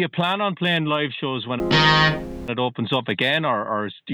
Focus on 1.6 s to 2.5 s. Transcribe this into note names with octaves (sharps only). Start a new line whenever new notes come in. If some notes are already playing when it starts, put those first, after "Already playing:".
Already playing: F3 G#3 C4
D#3